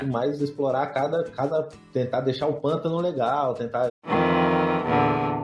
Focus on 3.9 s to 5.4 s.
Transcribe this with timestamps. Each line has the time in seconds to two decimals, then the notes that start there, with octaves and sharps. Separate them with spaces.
4.05 F2 D#3 E3
4.84 E2 A#2 D3